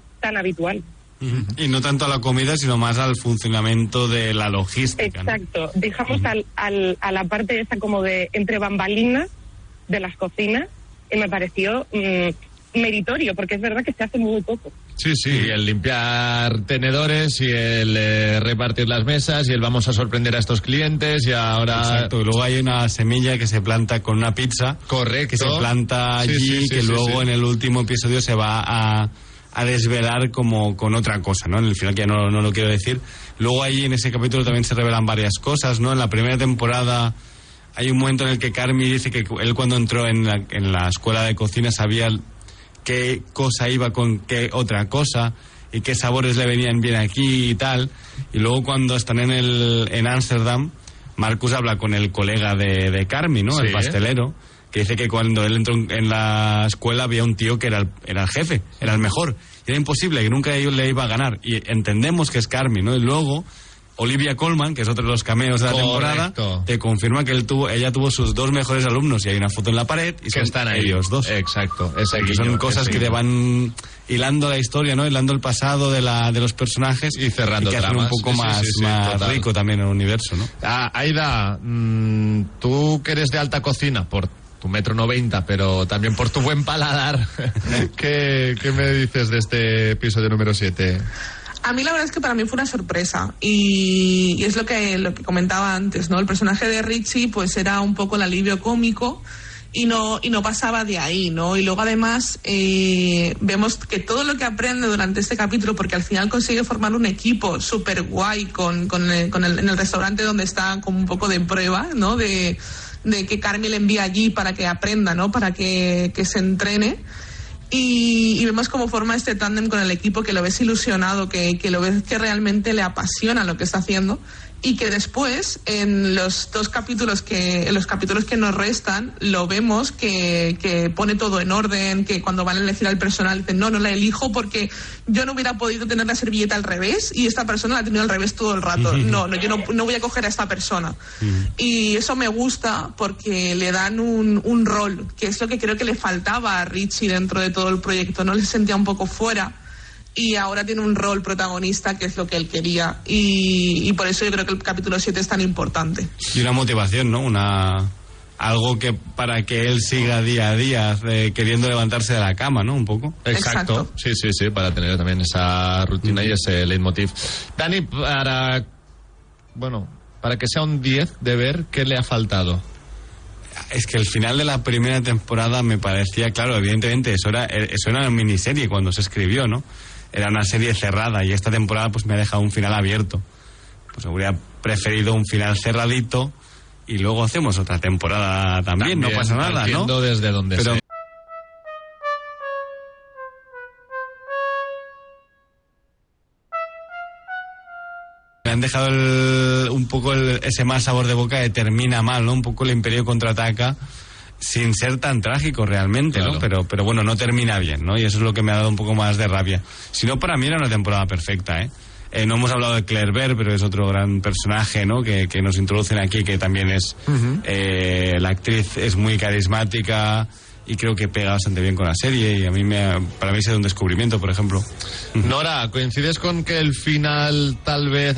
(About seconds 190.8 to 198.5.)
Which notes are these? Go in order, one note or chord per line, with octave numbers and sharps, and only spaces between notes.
E5
E5
D#5
D5
C#5
C5
B4
C5
C#5
E5
F5
F#5
F5